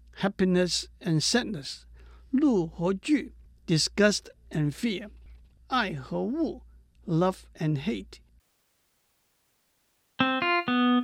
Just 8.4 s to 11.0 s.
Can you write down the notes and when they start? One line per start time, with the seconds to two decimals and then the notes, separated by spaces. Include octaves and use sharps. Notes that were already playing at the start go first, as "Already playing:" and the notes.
10.20 C4
10.42 F4
10.68 B3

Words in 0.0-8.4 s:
（happiness and sadness）、怒和惧 （disgust and fear）、爱和恶 （love and hate）、